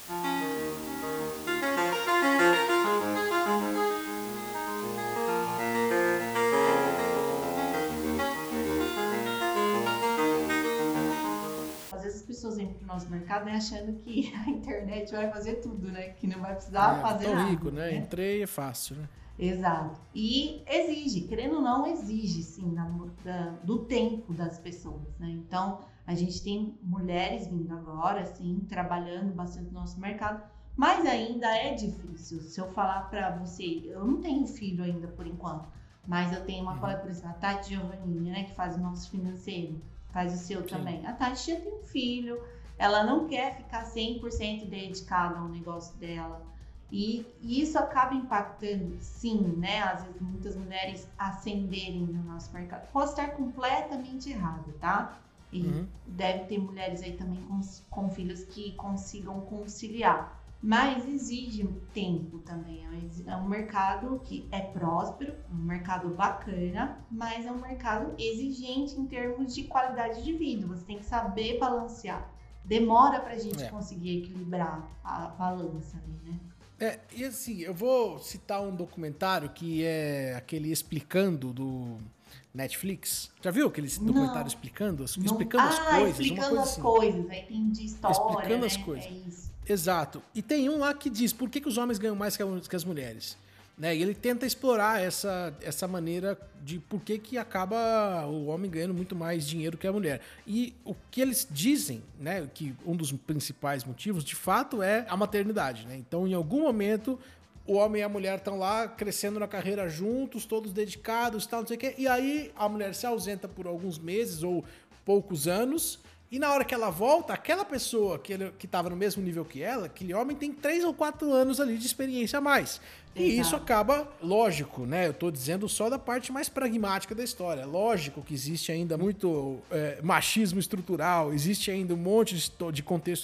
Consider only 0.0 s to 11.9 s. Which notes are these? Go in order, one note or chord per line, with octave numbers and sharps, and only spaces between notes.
F3
C#4
D#3
D#2
D#2
C#4
D#3
D#2
D#2
F4
C#4
F3
A#4
F4
C#4
F3
A#4
F4
G#3
G#2
G#4
F4
G#3
G#2
G#4
D#4
G#3
A#2
G#4
D#4
G#3
A#2
G#4
A#3
F3
A#2
A#2
A#3
F3
A#2
A#2
A#3
C#3
F2
F2
A#3
C#3
F2
F2
C#4
D#3
D#2
D#2
C#4
D#3
D#2
D#2
F4
G#3
A#2
A#4
F4
G#3
A#2
A#4
A#3
D#3
D#2
D#4
A#3
D#3
D#2
D#4
G#3
D#3
D#2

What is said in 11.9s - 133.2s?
Às vezes as pessoas entram no nosso mercado né, achando que a internet vai fazer tudo, né? Que não vai precisar é, fazer nada. rico, né? né? Entrei é fácil, né? Exato. E exige, querendo ou não, exige sim na, da, do tempo das pessoas, né? Então, a gente tem mulheres vindo agora, assim, trabalhando bastante no nosso mercado, mas ainda é difícil. Se eu falar para você, eu não tenho filho ainda por enquanto, mas eu tenho uma uhum. colega, por exemplo, a Tati Giovanni, né, que faz o nosso financeiro, faz o seu sim. também. A Tati já tem um filho, ela não quer ficar 100% dedicada ao negócio dela e, e, isso acaba impactando, sim, né? Às vezes muitas mulheres ascenderem no nosso mercado. Pode estar completamente errado, tá? E uhum. deve ter mulheres aí também com, com filhos que consigam conciliar. Mas exige tempo também. É um mercado que é próspero, um mercado bacana, mas é um mercado exigente em termos de qualidade de vida. Você tem que saber balancear. Demora pra gente é. conseguir equilibrar a balança ali, né? É, e assim, eu vou citar um documentário que é aquele explicando do Netflix. Já viu aquele não, documentário explicando, explicando ah, as coisas? Explicando coisa as assim. coisas, aí tem de história. Explicando né? as coisas. É isso. Exato. E tem um lá que diz por que, que os homens ganham mais que as mulheres. Né? E ele tenta explorar essa, essa maneira de por que, que acaba o homem ganhando muito mais dinheiro que a mulher. E o que eles dizem, né, que um dos principais motivos, de fato, é a maternidade. Né? Então, em algum momento, o homem e a mulher estão lá crescendo na carreira juntos, todos dedicados, tal, não sei o quê. E aí a mulher se ausenta por alguns meses ou poucos anos e na hora que ela volta, aquela pessoa que, ele, que tava no mesmo nível que ela, aquele homem tem três ou quatro anos ali de experiência a mais. E Exato. isso acaba, lógico, né? Eu tô dizendo só da parte mais pragmática da história. Lógico que existe ainda muito é, machismo estrutural, existe ainda um monte de, de contexto